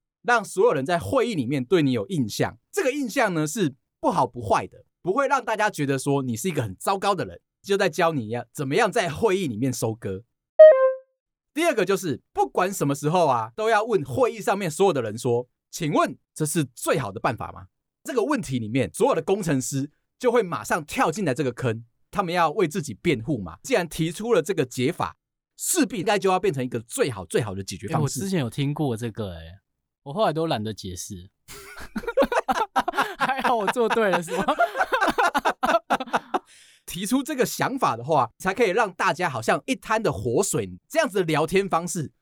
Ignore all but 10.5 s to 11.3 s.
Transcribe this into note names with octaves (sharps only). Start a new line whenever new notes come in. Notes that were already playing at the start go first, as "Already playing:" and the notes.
D#5
C5